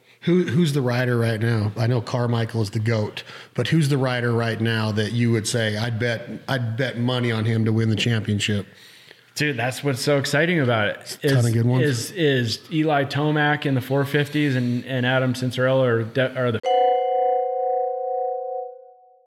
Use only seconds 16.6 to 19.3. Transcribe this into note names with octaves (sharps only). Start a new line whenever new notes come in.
B4 C5 F#5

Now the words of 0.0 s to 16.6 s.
Who who's the rider right now? I know Carmichael is the goat, but who's the rider right now that you would say I'd bet I'd bet money on him to win the championship? Dude, that's what's so exciting about it. a ton of good ones. is is Eli Tomac in the 450s and, and Adam Cianciarulo are, de- are the